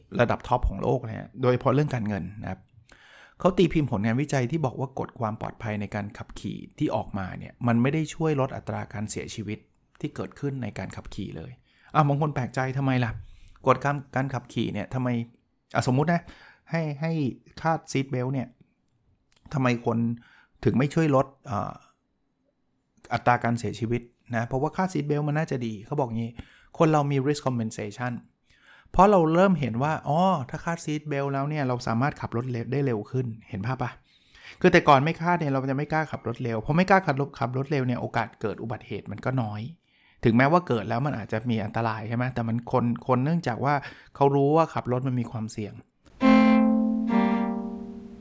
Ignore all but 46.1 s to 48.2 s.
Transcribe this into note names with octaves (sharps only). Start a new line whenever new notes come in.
A3 C4
G3 A#3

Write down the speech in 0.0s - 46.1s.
ระดับ top ของโลกเลยโดยเฉพาะเรื่องการเงินนะครับ เขาตีพิมพ์ผลงานวิจัยที่บอกว่ากฎความปลอดภัยในการขับขี่ที่ออกมาเนี่ยมันไม่ได้ช่วยลดอัตราการเสียชีวิตที่เกิดขึ้นในการขับขี่เลยอะบางคนแปลกใจทำไมล่ะกฎการการขับขี่เนี่ยทำไมอะสมมุตินะให้ให้คาดซีทเบลเนี่ยทำไมคนถึงไม่ช่วยลดอัตราการเสียชีวิตนะเพราะว่าค่าซีทเบลมันน่าจะดีเขาบอกงี้ คนเรามี risk compensation เพราะเราเริ่มเห็นว่าอ๋อ ถ้าคาด seat belt แล้วเนี่ยเราสามารถขับรถเร็วได้เร็วขึ้นเห็นภาพปะ คือแต่ก่อนไม่คาดเนี่ยเราจะไม่กล้าขับรถเร็วเพราะไม่กล้าขับรถขับรถเร็วเนี่ยโอกาสเกิดอุบัติเหตุมันก็น้อยถึงแม้ว่าเกิดแล้วมันอาจจะมีอันตรายใช่ไหมแต่มันคนคนเนื่องจากว่าเขารู้ว่าขับรถมันมีความเสี่ยง